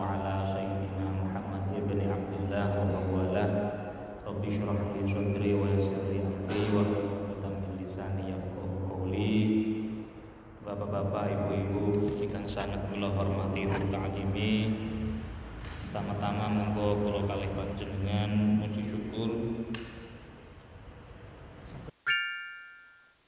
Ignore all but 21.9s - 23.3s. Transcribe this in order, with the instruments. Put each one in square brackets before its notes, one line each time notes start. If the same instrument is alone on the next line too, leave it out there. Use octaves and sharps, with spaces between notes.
[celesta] F6 G6 A6 C#7 D7 F7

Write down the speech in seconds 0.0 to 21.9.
ala Sayyidina Muhammad ibn Abdullah wa wala Rabbi syurah li sadri wa yassir amri wa hlul min lisani yafqahu qawli. Bapak-bapak, ibu-ibu, ingkang sangat kula hormati ta'alimi Pertama-tama monggo kula kalih panjenengan muji syukur